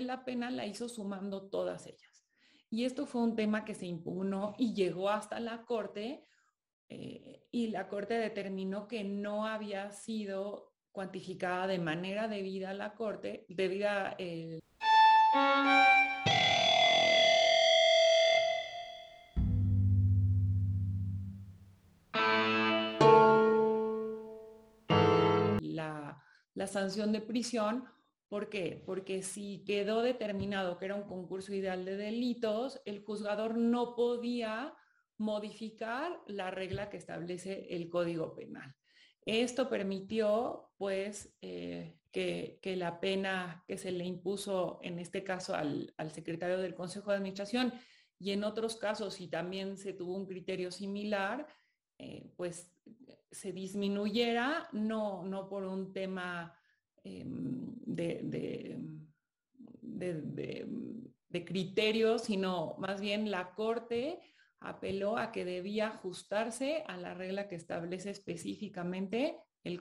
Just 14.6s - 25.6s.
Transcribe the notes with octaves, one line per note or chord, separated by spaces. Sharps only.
A5
C#4
G5
E5 F5
E2 G2
A3 E4
A3 A#4
G#2 E3 G#3 A4 F7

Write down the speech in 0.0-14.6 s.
la pena la hizo sumando todas ellas. Y esto fue un tema que se impugnó y llegó hasta la Corte eh, y la Corte determinó que no había sido cuantificada de manera debida a la Corte, debida eh,